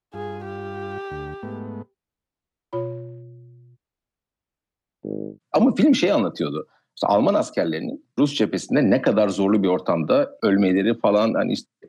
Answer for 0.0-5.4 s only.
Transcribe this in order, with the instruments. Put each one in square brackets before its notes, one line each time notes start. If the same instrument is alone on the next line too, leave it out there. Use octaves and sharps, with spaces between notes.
[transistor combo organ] G2 F4 [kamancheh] G#4
[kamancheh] G4
[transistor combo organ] D2
G#2 A3 B3
[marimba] B2 F4 C#5 B5
[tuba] G#1